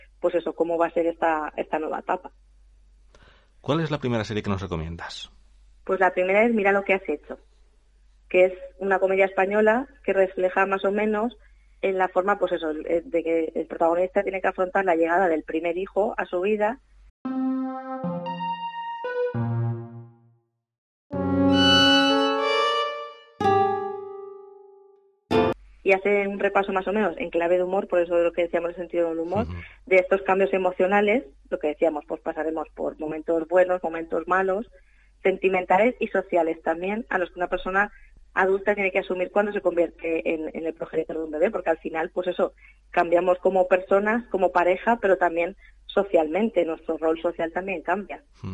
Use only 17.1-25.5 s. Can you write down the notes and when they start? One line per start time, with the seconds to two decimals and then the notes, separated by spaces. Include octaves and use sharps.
17.25 C4
18.04 F3
18.26 A#5
19.04 B4
19.34 A#2
21.13 F#2 C3 C#4
21.54 E6 F#6
22.10 A4 C#5
22.41 A#4 D5
23.40 G4 G#4
25.31 E2 C3 F4 A4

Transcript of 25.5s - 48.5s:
y hace un repaso más o menos en clave de humor, por eso lo que decíamos el sentido del humor, de estos cambios emocionales, lo que decíamos, pues pasaremos por momentos buenos, momentos malos, sentimentales y sociales también, a los que una persona adulta tiene que asumir cuando se convierte en, el progenitor de un bebé, porque al final, pues eso, cambiamos como personas, como pareja, pero también socialmente, nuestro rol social también cambia.